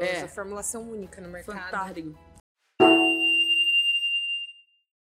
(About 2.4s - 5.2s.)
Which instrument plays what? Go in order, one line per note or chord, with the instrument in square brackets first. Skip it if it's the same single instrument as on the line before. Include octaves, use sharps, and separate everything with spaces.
[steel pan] E4 F#4 A4 [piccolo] F7